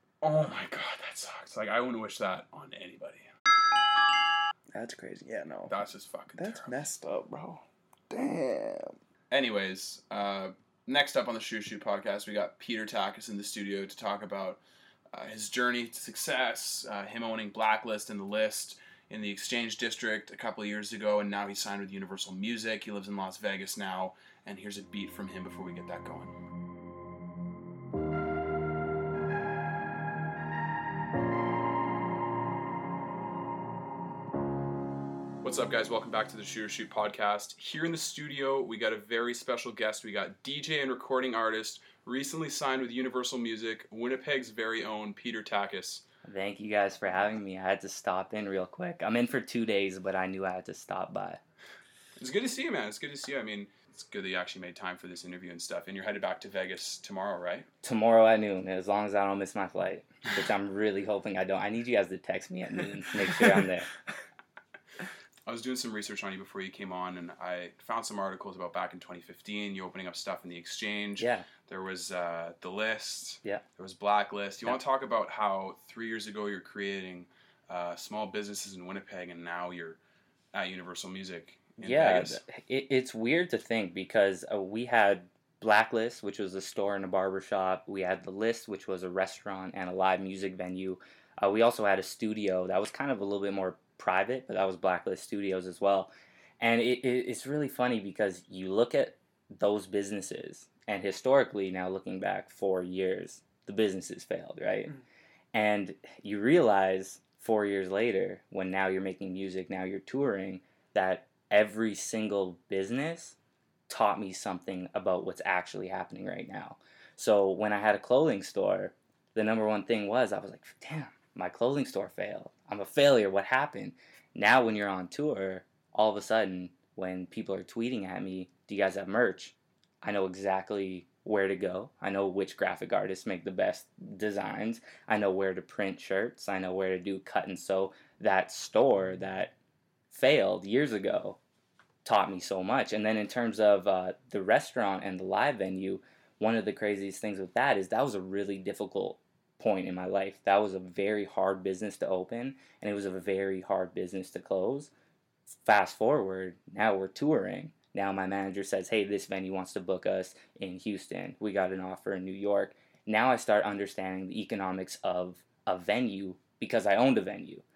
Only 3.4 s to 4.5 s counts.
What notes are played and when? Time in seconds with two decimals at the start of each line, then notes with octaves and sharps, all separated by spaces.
3.46 E6 G#6 C7
3.72 G#5 F#7
3.96 D6 G#6
4.09 C7 F7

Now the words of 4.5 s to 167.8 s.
That's crazy. Yeah, no. That's just fucking That's terrible. messed up, bro. Damn. Anyways, uh, next up on the Shoe Shoot podcast, we got Peter Takis in the studio to talk about uh, his journey to success, uh, him owning Blacklist and the List in the Exchange District a couple years ago, and now he's signed with Universal Music. He lives in Las Vegas now, and here's a beat from him before we get that going. What's up, guys? Welcome back to the Shooter Shoot podcast. Here in the studio, we got a very special guest. We got DJ and recording artist, recently signed with Universal Music, Winnipeg's very own Peter Takis. Thank you guys for having me. I had to stop in real quick. I'm in for two days, but I knew I had to stop by. It's good to see you, man. It's good to see you. I mean, it's good that you actually made time for this interview and stuff. And you're headed back to Vegas tomorrow, right? Tomorrow at noon, as long as I don't miss my flight, which I'm really hoping I don't. I need you guys to text me at noon to make sure I'm there. I was doing some research on you before you came on, and I found some articles about back in 2015. You opening up stuff in the exchange. Yeah, There was uh, the list. Yeah. There was Blacklist. You Yeah. want to talk about how three years ago you're creating uh, small businesses in Winnipeg, and now you're at Universal Music in yeah. It, it's weird to think because uh, we had Blacklist, which was a store and a barber shop. We had the List, which was a restaurant and a live music venue. Uh, we also had a studio that was kind of a little bit more private, but that was Blacklist Studios as well. And it, it, it's really funny because you look at those businesses, and historically, now looking back four years, the businesses failed, right? Mm-hmm. And you realize four years later, when now you're making music, now you're touring, that every single business taught me something about what's actually happening right now. So when I had a clothing store, the number one thing was I was like, damn, my clothing store failed. I'm a failure. What happened? Now when you're on tour, all of a sudden when people are tweeting at me, do you guys have merch? I know exactly where to go. I know which graphic artists make the best designs. I know where to print shirts. I know where to do cut and sew. That store that failed years ago taught me so much. And then in terms of uh, the restaurant and the live venue, one of the craziest things with that is that was a really difficult point in my life. That was a very hard business to open, and it was a very hard business to close. Fast forward, now we're touring. Now my manager says, "Hey, this venue wants to book us in Houston. We got an offer in New York." Now I start understanding the economics of a venue because I owned a venue.